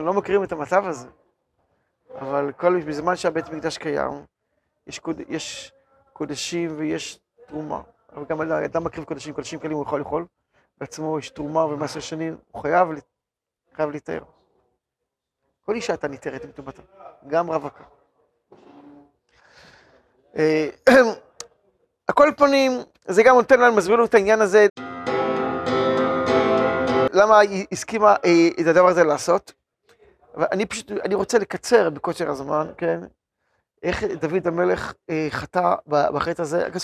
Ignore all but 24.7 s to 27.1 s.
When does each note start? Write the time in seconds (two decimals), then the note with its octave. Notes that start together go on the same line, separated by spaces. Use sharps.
24.77 F2
25.07 C3 E3 A3 C4
25.36 F2
25.66 C3 E3 A3 C4
25.97 F2
26.26 C3 E3 A3 C4
26.58 F2
26.87 C3 E3 A3 C4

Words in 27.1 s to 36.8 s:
למה היא הסכימה אה, את הדבר הזה לעשות. אני פשוט, אני רוצה לקצר בקוצר הזמן, כן? איך דוד המלך אה, חטא בחטא הזה. אז